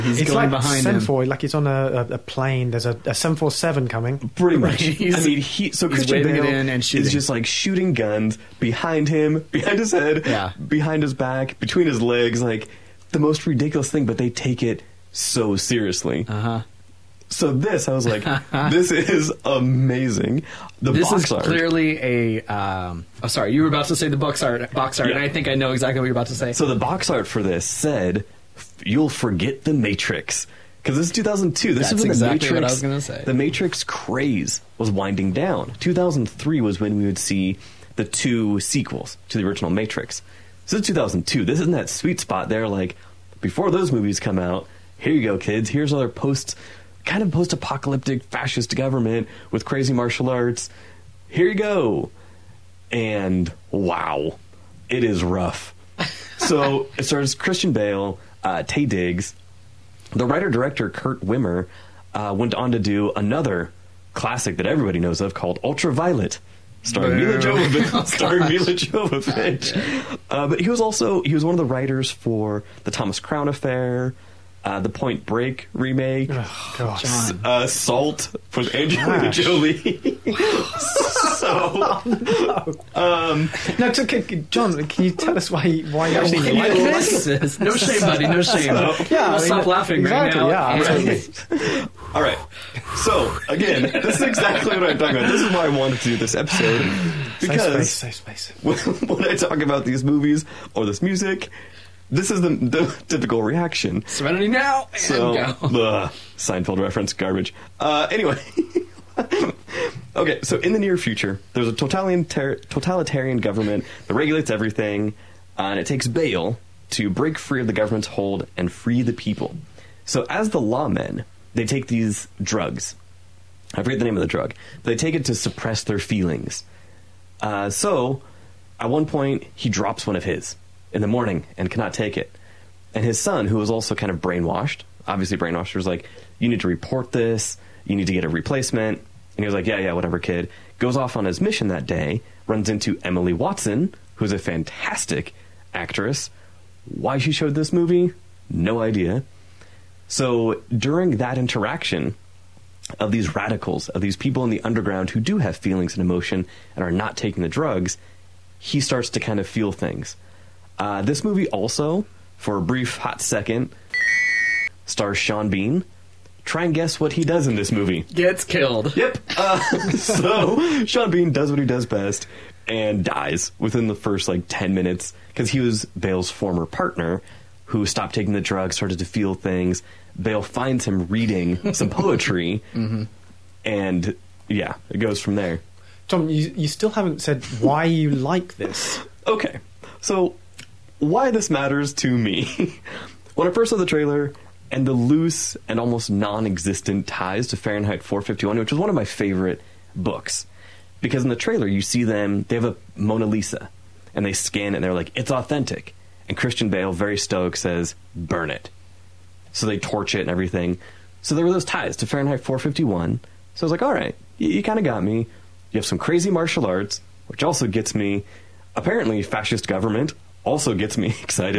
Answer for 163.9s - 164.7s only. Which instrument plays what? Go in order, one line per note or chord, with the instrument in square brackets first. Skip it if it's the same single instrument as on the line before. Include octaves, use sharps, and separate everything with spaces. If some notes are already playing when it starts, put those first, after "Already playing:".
[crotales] B6
A#6
C#7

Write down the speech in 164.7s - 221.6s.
stars Sean Bean. Try and guess what he does in this movie. Gets killed. Yep. Uh, so Sean Bean does what he does best and dies within the first like 10 minutes because he was Bale's former partner who stopped taking the drugs, started to feel things. Bale finds him reading some poetry, and yeah, it goes from there. Tom, you, you still haven't said why you like this. Okay, so why this matters to me? when I first saw the trailer and the loose and almost non-existent ties to Fahrenheit 451, which was one of my favorite books, because in the trailer you see them, they have a Mona Lisa, and they scan it and they're like, it's authentic. And Christian Bale, very stoic, says, burn it. So they torch it and everything. So there were those ties to Fahrenheit 451. So I was like, all right, you, you kind of got me. You have some crazy martial arts, which also gets me. Apparently, fascist government also gets me excited.